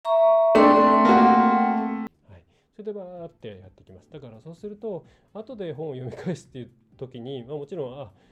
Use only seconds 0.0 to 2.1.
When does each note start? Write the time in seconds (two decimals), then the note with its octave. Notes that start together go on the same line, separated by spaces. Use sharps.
0.05 E5 A#5 C#6
0.55 A3 C4 D4 G5 C6
1.05 A#3 F#4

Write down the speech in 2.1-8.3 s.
はい、それでバーってやっていきます。だからそうすると後で本を読み返すっていう時に、まあ、もちろんあ